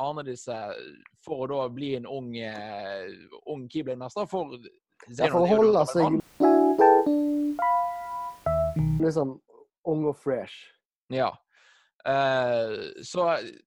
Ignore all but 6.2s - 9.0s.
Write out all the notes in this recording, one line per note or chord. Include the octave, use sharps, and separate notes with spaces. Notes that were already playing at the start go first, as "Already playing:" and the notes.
D4 E4 F#4 E5 G#5
E4 G#4 A4 B4 G5 A5
D4
F5 B5
D#2 E5
B1 D#3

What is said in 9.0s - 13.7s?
liksom ung og fresh. Ja. Så